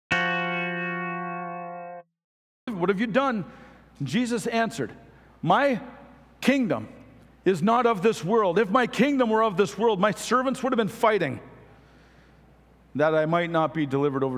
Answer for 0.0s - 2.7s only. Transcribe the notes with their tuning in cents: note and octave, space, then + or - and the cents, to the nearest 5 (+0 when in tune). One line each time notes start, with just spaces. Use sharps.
F3 +0 F#4 +0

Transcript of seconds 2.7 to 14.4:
have, what have you done? Jesus answered, My kingdom is not of this world. If my kingdom were of this world, my servants would have been fighting that I might not be delivered over